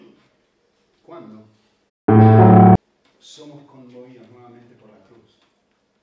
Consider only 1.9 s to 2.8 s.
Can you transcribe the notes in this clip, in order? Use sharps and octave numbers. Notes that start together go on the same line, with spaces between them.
A2
F#3